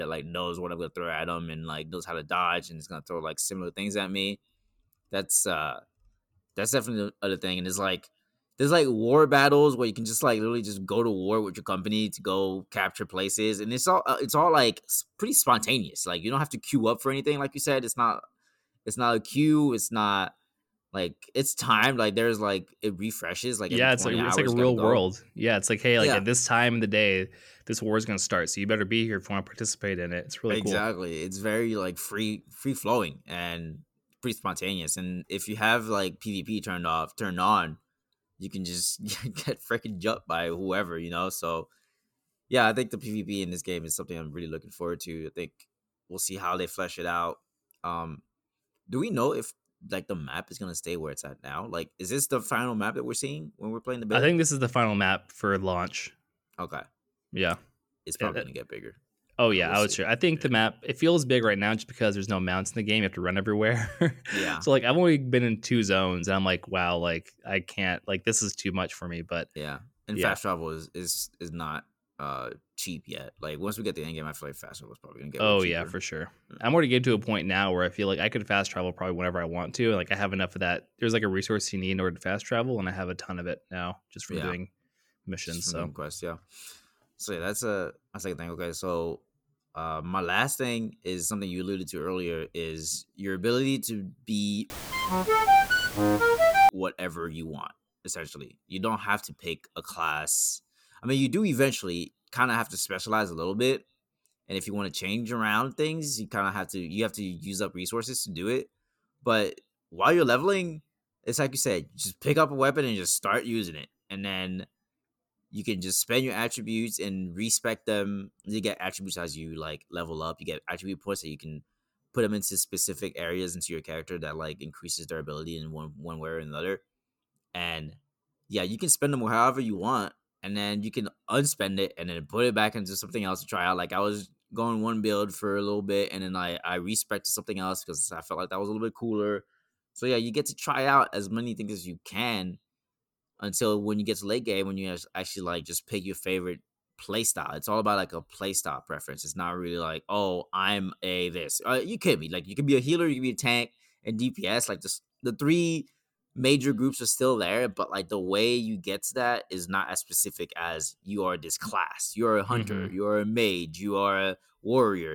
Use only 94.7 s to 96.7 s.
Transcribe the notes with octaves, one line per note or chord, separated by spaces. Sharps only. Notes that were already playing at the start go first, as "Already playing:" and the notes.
C6
F#3
A4
G5
F#6
G#2
A#4
E5
G5